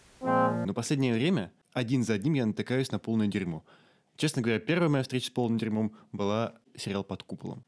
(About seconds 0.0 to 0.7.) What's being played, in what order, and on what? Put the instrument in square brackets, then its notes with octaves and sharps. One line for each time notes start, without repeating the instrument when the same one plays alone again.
[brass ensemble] A#2 F3 G#3 C4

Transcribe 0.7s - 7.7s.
Но последнее время один за одним я натыкаюсь на полное дерьмо. Честно говоря, первая моя встреча с полным дерьмом была сериал «Под куполом».